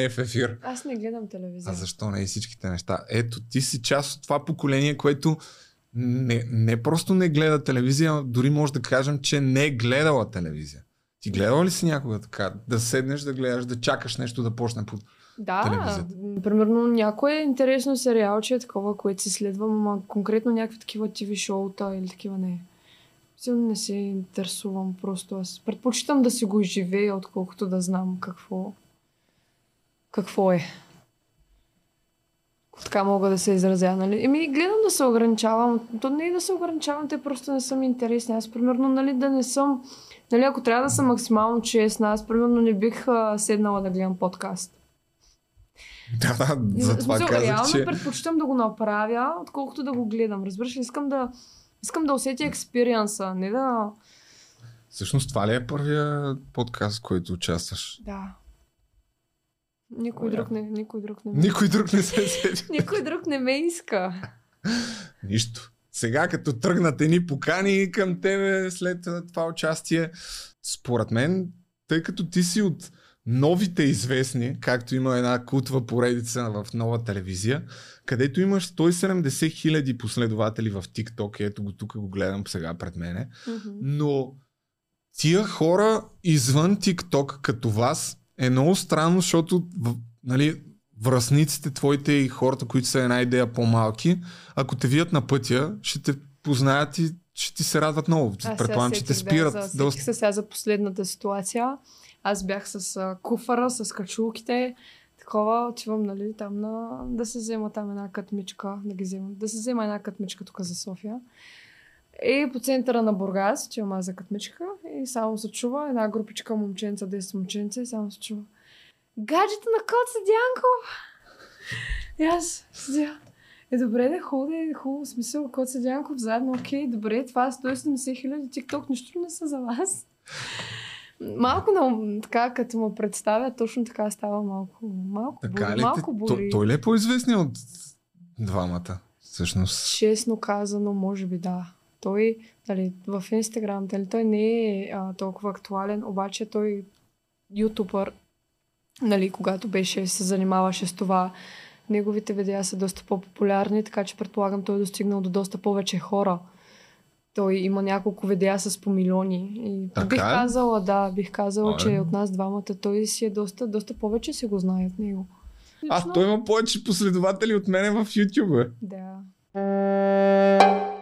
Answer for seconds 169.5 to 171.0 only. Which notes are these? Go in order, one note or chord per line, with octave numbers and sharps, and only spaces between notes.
G3
G#4 G5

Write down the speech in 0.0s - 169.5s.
е в ефир. Аз не гледам А телевизия. защо не и всичките неща? Ето, ти си част от това поколение, което не, не просто не гледа телевизия, а дори може да кажем, че не е гледала телевизия. Ти гледала ли си някога така? Да седнеш да гледаш, да чакаш нещо да почне по... Да, телевизията. примерно някое интересно сериалче е такова, което си следвам, ама конкретно някакви такива TV шоута или такива не. Силно не се интересувам, просто аз предпочитам да си го изживея, отколкото да знам какво, какво е. Така мога да се изразя, нали? Еми, гледам да се ограничавам. То не е да се ограничавам, те просто не са ми интересни. Аз, примерно, нали, да не съм... Нали, ако трябва да съм максимално честна, аз, примерно, не бих а, седнала да гледам подкаст. Да, да, затова смисъл, казах, реално че... предпочитам да го направя, отколкото да го гледам. Разбираш ли? Искам да, искам да усетя експириенса, не да... Всъщност това ли е първия подкаст, в който участваш? Да. Никой О, друг не, никой друг не ме... Никой друг не се сети. Никой друг не ме иска. Нищо. Сега като тръгнат едни покани към тебе след това участие, според мен, тъй като ти си от новите известни, както има една култова поредица в нова телевизия, където имаш 170 хиляди последователи в TikTok, ето го тук го гледам сега пред мене, Мгм. но тия хора извън TikTok като вас е много странно, защото нали, връзниците твоите и хората, които са една идея по-малки, ако те видят на пътя, ще те познаят и ще ти се радват много. Аз Предполагам, че те спират. Да, сетих се сега за последната ситуация. Аз бях с а, куфара, с качулките. Такова, отивам, нали, там на... Да се взема там една катмичка, да ги взема. Да се взема една катмичка тук за София. И по центъра на Бургас, отивам аз за катмичка и само се чува една групичка момченца, 10 момченца и само се чува. Гаджето на Коца Дянков! И аз седя. Е, добре, да хода, е хубаво, смисъл, Коца Дянков заедно, окей, добре, това е 170 хиляди тикток, нищо не са за вас. Малко на, така, като му представя, точно така става малко, малко, Така боли, ли? малко боли. той, той ли е по-известният от двамата? Всъщност. Честно казано, може би да. Той, нали, в Инстаграм, нали, той не е а, толкова актуален, обаче той ютубър нали, когато беше, се занимаваше с това. Неговите видеа са доста по-популярни, така че предполагам той е достигнал до доста повече хора. Той има няколко видеа с по милиони. И Така бих е? казала, да, бих казала, А, че е. от нас двамата той си е доста, доста повече се го знаят него. А, Лично- той има повече последователи от мене в YouTube. Да,